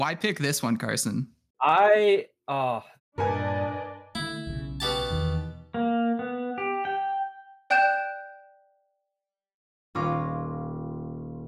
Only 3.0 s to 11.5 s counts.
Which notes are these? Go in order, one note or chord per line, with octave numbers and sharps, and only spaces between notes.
G2 A#2 D4 A#4 B4 D5 D#5 G#5
D3 A3 E4
B1 C#3
B2 G4 A5
E2 D#3
A#3
B3
G4
G5
D5 G5 F#6 G6 D7 E7
D#1 C#4 F4 D6 A#6